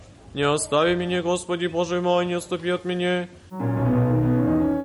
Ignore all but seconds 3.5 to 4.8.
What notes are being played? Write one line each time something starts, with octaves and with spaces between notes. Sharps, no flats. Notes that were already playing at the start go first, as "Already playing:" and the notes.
Already playing: F#3
A#2 C#4
B1 C#4
B3
B1
D#3 A#3
D#3 B3
C#4
E2 D#4
C#4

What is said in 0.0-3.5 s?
Не остави меня, Господи Боже мой, не отступи от меня.